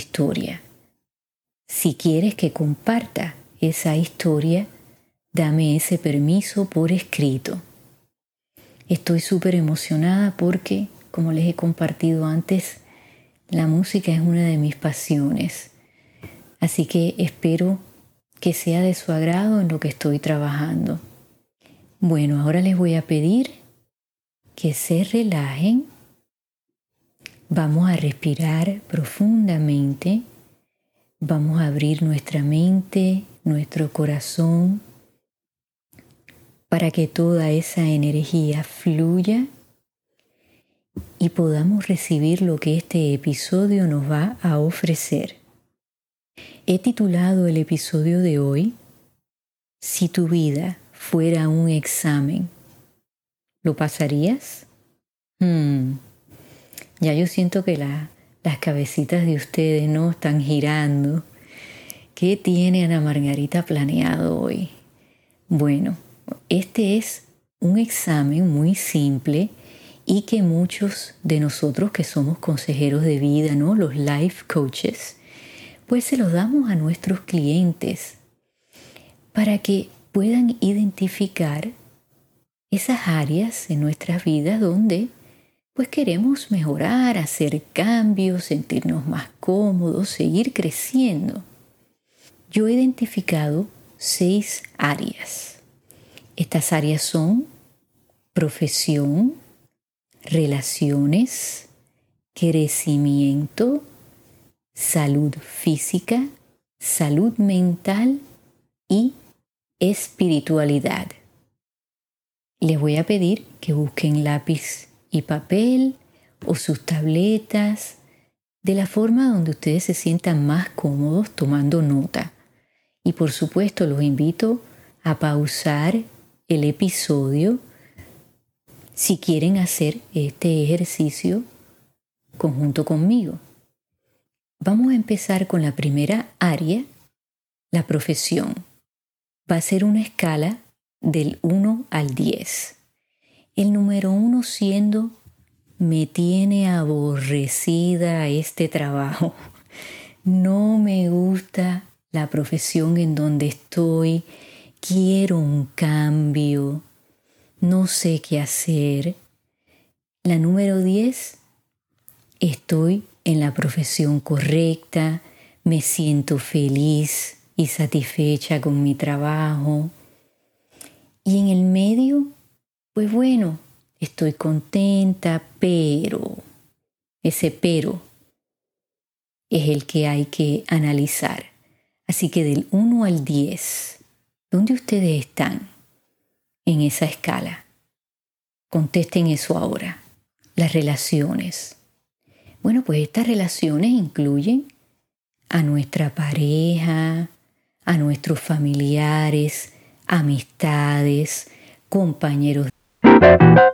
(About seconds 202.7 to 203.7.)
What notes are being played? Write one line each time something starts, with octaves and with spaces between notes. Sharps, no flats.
A#3 C4 D4 E4 G4 A#4
F2 F#4 C5 D5 E5
A#2 E3 F#4 G4
C5 F#5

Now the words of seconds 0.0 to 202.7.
historia. Si quieres que comparta esa historia, dame ese permiso por escrito. Estoy súper emocionada porque, como les he compartido antes, la música es una de mis pasiones. Así que espero que sea de su agrado en lo que estoy trabajando. Bueno, ahora les voy a pedir que se relajen. Vamos a respirar profundamente. Vamos a abrir nuestra mente, nuestro corazón para que toda esa energía fluya y podamos recibir lo que este episodio nos va a ofrecer. He titulado el episodio de hoy Si tu vida fuera un examen, ¿lo pasarías? Hmm. Ya yo siento que las cabecitas de ustedes no están girando. ¿Qué tiene Ana Margarita planeado hoy? Bueno, este es un examen muy simple y que muchos de nosotros que somos consejeros de vida, ¿no? Los life coaches, pues se los damos a nuestros clientes para que puedan identificar esas áreas en nuestras vidas donde pues queremos mejorar, hacer cambios, sentirnos más cómodos, seguir creciendo. Yo he identificado seis áreas estas áreas son profesión, relaciones, crecimiento, salud física, salud mental y espiritualidad. Les voy a pedir que busquen lápiz y papel o sus tabletas de la forma donde ustedes se sientan más cómodos tomando nota. Y por supuesto los invito a pausar el episodio si quieren hacer este ejercicio conjunto conmigo. vamos a empezar con la primera área, la profesión. Va a ser una escala del 1 al 10. El número 1 siendo me tiene aborrecida este trabajo. No me gusta la profesión en donde estoy. Quiero un cambio. No sé qué hacer. La número 10, estoy en la profesión correcta, me siento feliz y satisfecha con mi trabajo. Y en el medio, pues bueno, estoy contenta, pero ese pero es el que hay que analizar. Así que del 1 al 10, ¿dónde ustedes están en esa escala? Contesten eso ahora. Las relaciones. Bueno, pues estas relaciones incluyen a nuestra pareja, a nuestros familiares, amistades, compañeros